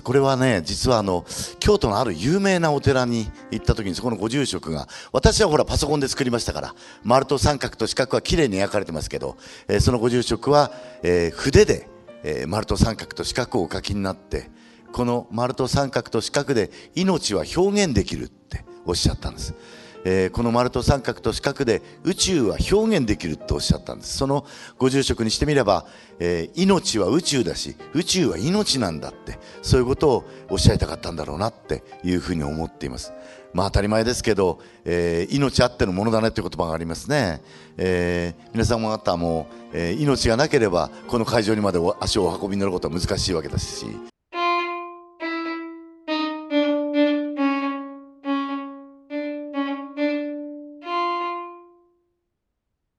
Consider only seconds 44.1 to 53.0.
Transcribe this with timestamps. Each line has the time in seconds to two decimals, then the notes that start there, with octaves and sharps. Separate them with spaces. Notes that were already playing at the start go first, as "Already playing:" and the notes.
44.34 F4
45.21 E4
46.08 D#4
46.50 D4
46.94 D4
47.37 C#4
48.24 C#4
49.10 D4
49.54 C#4
49.97 D4
50.84 F4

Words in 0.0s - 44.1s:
これはね実はあの京都のある有名なお寺に行った時にそこのご住職が私はほらパソコンで作りましたから丸と三角と四角はきれいに描かれてますけど、えー、そのご住職は、えー、筆で、えー、丸と三角と四角をお書きになってこの丸と三角と四角で命は表現できるっておっしゃったんです。えー、この丸と三角と四角で宇宙は表現できるとおっしゃったんです。そのご住職にしてみれば、えー、命は宇宙だし宇宙は命なんだってそういうことをおっしゃりたかったんだろうなっていうふうに思っています。まあ当たり前ですけど、えー、命あってのものだねっていう言葉がありますね、えー、皆さん方も、えー、命がなければこの会場にまで足をお運びになることは難しいわけですし